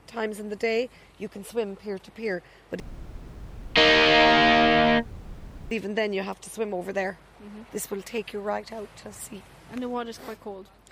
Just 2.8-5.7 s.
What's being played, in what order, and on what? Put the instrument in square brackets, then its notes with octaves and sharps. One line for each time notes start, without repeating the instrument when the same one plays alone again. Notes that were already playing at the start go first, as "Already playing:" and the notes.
[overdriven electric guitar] A#3 D#4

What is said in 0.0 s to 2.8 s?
times in the day you can swim pier to pier, but